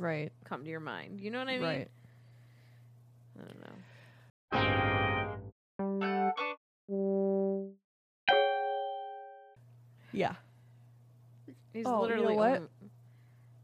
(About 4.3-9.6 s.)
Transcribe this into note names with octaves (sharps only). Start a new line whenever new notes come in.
A1 D2 G2 G#3 A#3 C4 D#5 G5
G3
A3 F#5 G6
D4 B4 C#6
G3
G#4 C#5 F#5 G5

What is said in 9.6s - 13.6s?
Yeah. He's Oh, you know literally what?